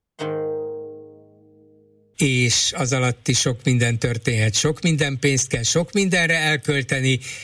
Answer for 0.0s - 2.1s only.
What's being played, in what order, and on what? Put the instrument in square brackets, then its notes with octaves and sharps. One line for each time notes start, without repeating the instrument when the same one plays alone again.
[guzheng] G#2 D#3 A#3 F#5 C6